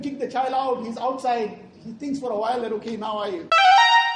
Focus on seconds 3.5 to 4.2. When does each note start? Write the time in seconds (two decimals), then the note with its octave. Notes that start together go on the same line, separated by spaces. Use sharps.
3.52 E5
3.58 G5
3.65 F#5
3.71 G5
3.78 A#5